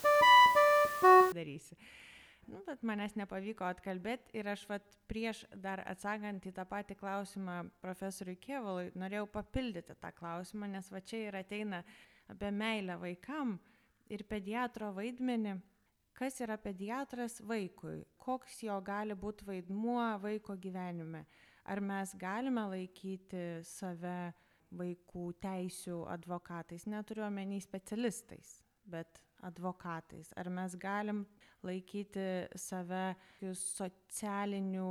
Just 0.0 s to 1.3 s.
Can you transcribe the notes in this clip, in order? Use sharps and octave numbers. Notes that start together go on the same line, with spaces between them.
D5
B5
D5
F#4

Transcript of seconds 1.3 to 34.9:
darysi. Nu, bet manęs nepavyko atkalbėti ir aš vat, prieš dar atsakant į tą patį klausimą profesoriui Kievalui, norėjau papildyti tą klausimą, nes va čia ir ateina apie meilę vaikam ir pediatro vaidmenį. Kas yra pediatras vaikui? Koks jo gali būti vaidmuo vaiko gyvenime? Ar mes galime laikyti save vaikų teisių advokatais, neturiu omeny specialistais, bet advokatais. Ar mes galim laikyti save socialinių